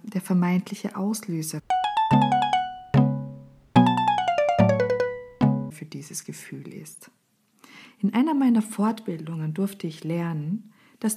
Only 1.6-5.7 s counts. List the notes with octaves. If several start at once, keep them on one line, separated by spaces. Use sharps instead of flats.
F#5
G#5
A5
C#3 G#3 B3 A5
G#5
F#5
G#5
F#5
C#3 G#3 B3
B2 F#3 B3 G#5
A5
A5
G#5
F#5
F5
D5
F5
A2 F#3 A3 D5
C#5
B4
B4
B4
C#3 G#3 B3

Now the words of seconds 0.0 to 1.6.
der vermeintliche Auslöser